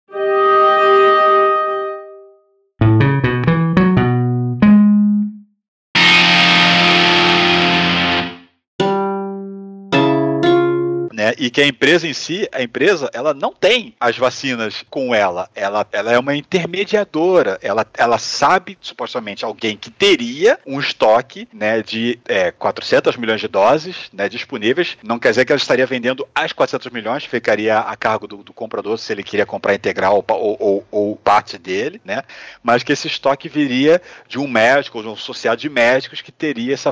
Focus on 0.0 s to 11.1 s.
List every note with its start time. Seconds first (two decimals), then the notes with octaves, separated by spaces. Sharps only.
0.14 G4 D#5
2.81 A2
3.00 C#3
3.24 B2
3.47 E3
3.77 F#3
3.97 B2
4.62 G#3
5.96 F2 D#4
8.80 G3
9.92 C#3 E4 E5 A5
10.43 F4 C#6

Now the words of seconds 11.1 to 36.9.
né, e que a empresa em si, a empresa, ela não tem as vacinas com ela, ela, ela é uma intermediadora, ela, ela sabe, supostamente, alguém que teria um estoque, né, de é, 400 milhões de doses, né, disponíveis, não quer dizer que ela estaria vendendo as 400 milhões, ficaria a cargo do, do comprador se ele queria comprar integral ou, ou, ou- ou parte dele, né, mas que esse estoque viria de um médico ou de um associado de médicos que teria essa